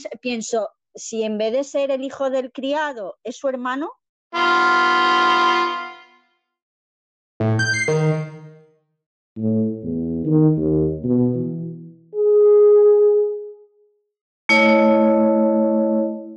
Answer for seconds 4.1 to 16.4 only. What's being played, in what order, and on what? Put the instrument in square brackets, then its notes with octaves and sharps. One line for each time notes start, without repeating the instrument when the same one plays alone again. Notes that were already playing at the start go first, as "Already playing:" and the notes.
[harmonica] B3 F4
[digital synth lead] A2
G6
C7
D#3
[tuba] A2
E2
D#3
D#2
B2
E3
[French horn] G#4
[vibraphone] A3 E4 C#5 D#5